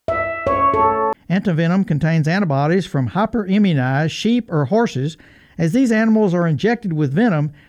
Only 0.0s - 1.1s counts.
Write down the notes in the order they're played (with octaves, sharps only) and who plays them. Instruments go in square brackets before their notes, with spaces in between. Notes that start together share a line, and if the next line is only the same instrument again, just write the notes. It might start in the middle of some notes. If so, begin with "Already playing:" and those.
[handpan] E5
C#5
A4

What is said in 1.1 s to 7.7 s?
Antivenom contains antibodies from hyperimmunized sheep or horses as these animals are injected with venom